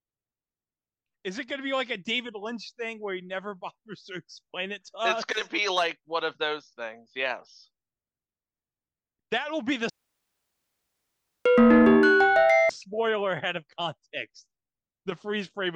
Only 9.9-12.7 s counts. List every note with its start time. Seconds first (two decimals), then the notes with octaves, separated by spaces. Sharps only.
11.45 B4
11.58 A#3
11.70 D#4
11.86 G4
12.03 F#6
12.20 G5
12.36 E5
12.50 C7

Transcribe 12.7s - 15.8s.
spoiler ahead of context. The freeze frame